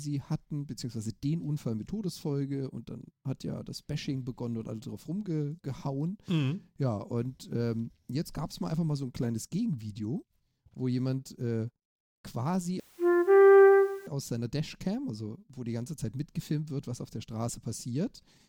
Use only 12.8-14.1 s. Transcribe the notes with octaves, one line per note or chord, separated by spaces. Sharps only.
F4
G4